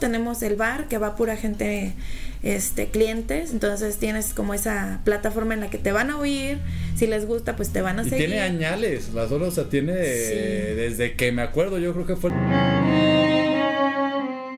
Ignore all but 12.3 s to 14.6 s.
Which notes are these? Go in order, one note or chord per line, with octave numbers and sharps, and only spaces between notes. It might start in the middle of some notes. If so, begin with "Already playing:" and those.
Already playing: E2 C3 D#3 F#3
C#4
C4 D#4
C#4
C4